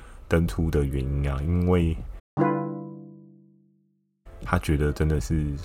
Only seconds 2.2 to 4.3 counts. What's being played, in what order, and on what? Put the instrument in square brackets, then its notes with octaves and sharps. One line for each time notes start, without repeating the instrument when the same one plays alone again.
[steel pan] D3 G3 E4 F4 B4